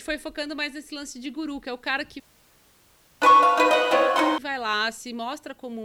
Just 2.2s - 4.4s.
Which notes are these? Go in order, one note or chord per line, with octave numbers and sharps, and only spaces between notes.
D4 B4 A5 C#6
F5
D#4 B4
D#5 F#5
B3 C4 F4 C#5
D#4 F#4 F#5 C6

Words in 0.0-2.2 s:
foi focando mais nesse lance de guru, que é o cara que